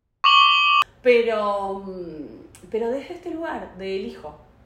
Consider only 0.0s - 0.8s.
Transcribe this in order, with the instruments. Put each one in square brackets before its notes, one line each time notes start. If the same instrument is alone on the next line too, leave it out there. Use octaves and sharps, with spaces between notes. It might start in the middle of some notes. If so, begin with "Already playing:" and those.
[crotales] C#6 D6 F#7 G7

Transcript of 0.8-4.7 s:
pero, mm, pero desde este lugar, del hijo.